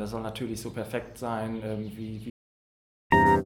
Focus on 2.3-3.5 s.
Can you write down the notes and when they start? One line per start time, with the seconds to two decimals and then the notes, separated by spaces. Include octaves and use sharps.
3.12 E2 G2 C3 G4 A#5
3.26 G4